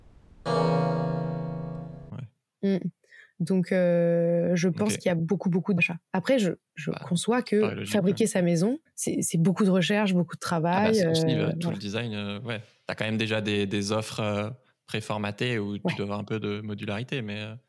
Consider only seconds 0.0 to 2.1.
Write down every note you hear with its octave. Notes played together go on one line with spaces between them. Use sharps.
E2 C#3 A#3